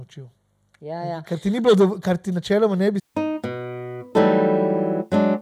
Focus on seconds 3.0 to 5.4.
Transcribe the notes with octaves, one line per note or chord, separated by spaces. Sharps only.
D#4
B2
E3 F#3 G3 A3 D#4 A4
F#3 G#3 D4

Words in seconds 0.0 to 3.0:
naučil. Ja, ja. Kar ti, ni bilo dov- kar ti načeloma ne bi